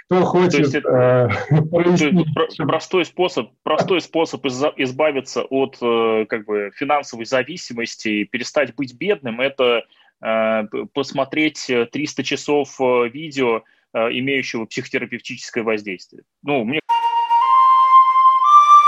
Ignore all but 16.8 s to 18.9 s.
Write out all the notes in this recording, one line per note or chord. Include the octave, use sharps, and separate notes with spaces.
A#5
A#5
A#5
A#5
C6
D6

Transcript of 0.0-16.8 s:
Кто хочет это, э, простой способ, простой способ избавиться от э, как бы финансовой зависимости и перестать быть бедным, это э, посмотреть 300 часов видео имеющего психотерапевтическое воздействие. Ну, мне